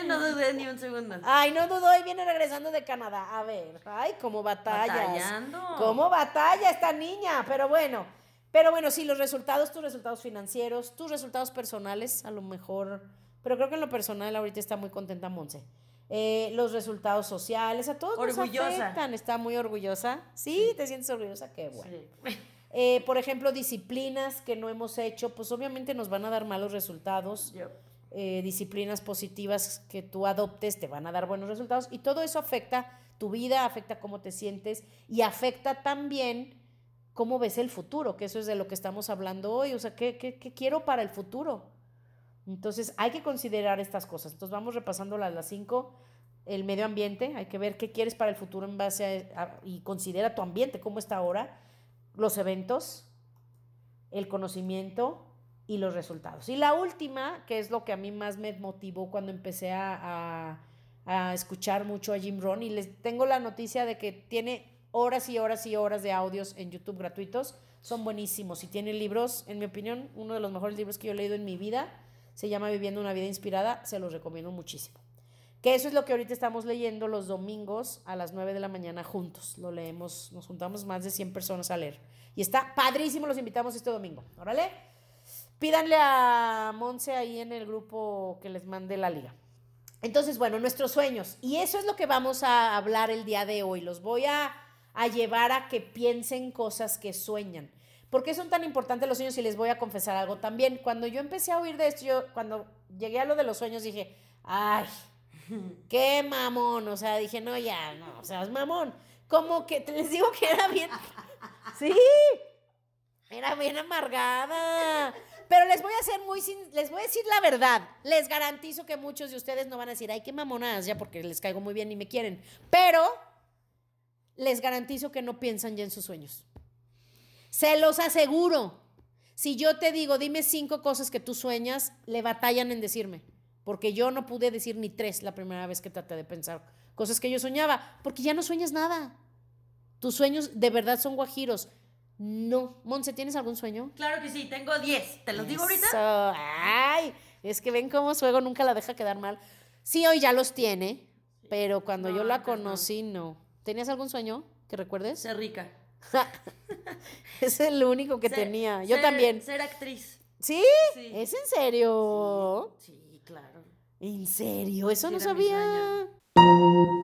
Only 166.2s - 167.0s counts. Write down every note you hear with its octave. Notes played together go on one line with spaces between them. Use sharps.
F3 A#5